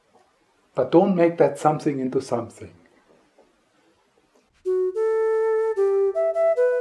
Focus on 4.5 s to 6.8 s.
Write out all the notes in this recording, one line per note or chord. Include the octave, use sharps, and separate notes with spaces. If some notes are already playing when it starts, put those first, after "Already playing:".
F#4
A4
G4
E5
E5
B4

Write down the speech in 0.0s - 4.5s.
But don't make that something into something.